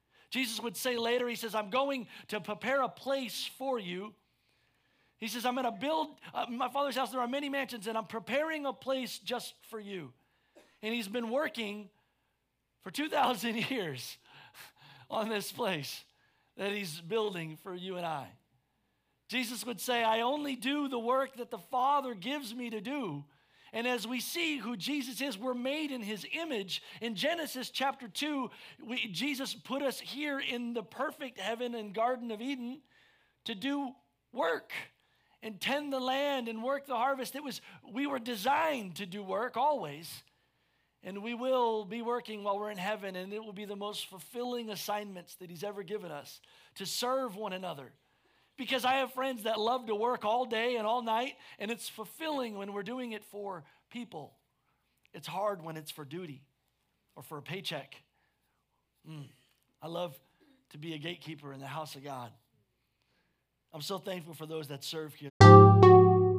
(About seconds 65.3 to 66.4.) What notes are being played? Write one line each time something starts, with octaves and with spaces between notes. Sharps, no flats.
G#2 F3 G4
F#4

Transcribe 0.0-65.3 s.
Jesus would say later, He says, I'm going to prepare a place for you he says, I'm going to build uh, my father's house. There are many mansions, and I'm preparing a place just for you. And he's been working for 2,000 years on this place that he's building for you and I. Jesus would say, I only do the work that the Father gives me to do. And as we see who Jesus is, we're made in his image. In Genesis chapter 2, we, Jesus put us here in the perfect heaven and Garden of Eden to do work and tend the land and work the harvest. It was we were designed to do work always. And we will be working while we're in heaven, and it will be the most fulfilling assignments that He's ever given us to serve one another. Because I have friends that love to work all day and all night, and it's fulfilling when we're doing it for people. It's hard when it's for duty or for a paycheck. Mm. I love to be a gatekeeper in the house of God. I'm so thankful for those that serve here.